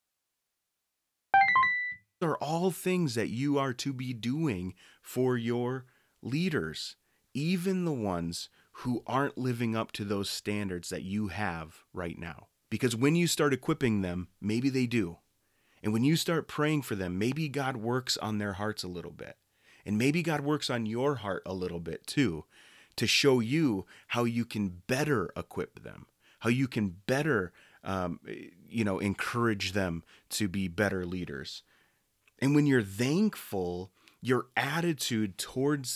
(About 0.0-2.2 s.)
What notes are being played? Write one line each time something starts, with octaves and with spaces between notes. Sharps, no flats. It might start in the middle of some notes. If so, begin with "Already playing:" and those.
G5
C7
B6
C6
B6